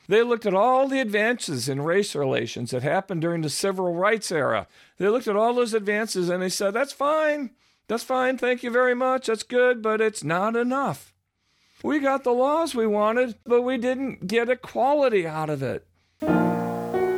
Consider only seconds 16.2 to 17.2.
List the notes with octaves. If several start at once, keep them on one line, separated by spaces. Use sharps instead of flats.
D#4
A#1 A#2 F3 F4
F#4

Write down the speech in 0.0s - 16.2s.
They looked at all the advances in race relations that happened during the civil rights era. They looked at all those advances and they said, that's fine. That's fine. Thank you very much. That's good, but it's not enough. We got the laws we wanted, but we didn't get equality out of it.